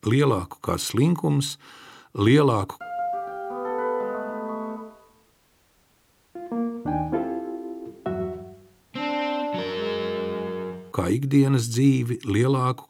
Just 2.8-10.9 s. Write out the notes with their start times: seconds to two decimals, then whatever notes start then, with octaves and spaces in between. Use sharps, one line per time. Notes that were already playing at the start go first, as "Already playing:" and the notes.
2.81 F5
2.99 F5
3.13 G4
3.27 G5
3.50 B3
3.65 A4
3.78 B4
4.00 G#3
4.14 A3
4.29 D#4
4.49 C#6
6.35 F4
6.52 A#3
6.85 D#2 D4 D#4 G5 G#5
7.12 C4 E4 F4 G4 A4
8.06 E2 G2 F#3 F#4 E5
8.95 C4 D4
9.54 F#3 A#4
9.75 G#3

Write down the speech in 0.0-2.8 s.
lielāku kā slinkums, lielāku